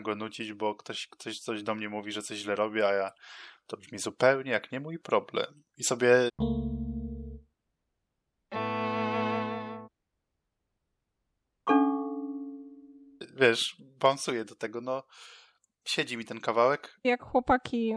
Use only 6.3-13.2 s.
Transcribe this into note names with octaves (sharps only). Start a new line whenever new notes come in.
C#2 A3 A#3
A2 A3 B3
C#4 D4 A4 F5 C#6 D6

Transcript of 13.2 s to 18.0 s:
wiesz, balansuję do tego, no siedzi mi ten kawałek. Jak chłopaki